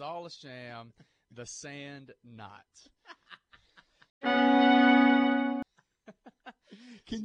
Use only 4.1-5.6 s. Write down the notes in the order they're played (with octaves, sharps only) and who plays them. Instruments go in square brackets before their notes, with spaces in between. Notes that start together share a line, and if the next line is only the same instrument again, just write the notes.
[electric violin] B3 F#5 [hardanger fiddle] C#4